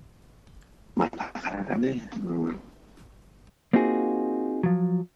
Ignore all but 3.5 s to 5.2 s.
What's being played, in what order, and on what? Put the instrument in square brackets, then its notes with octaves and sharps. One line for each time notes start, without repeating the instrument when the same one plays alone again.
[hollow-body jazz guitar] A#3 C4 D#4 F4 F#4 G#4
F3 F#3